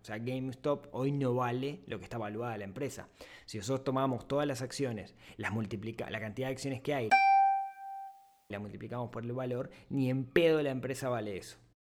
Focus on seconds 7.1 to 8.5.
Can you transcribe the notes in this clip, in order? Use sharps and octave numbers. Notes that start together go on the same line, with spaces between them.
G5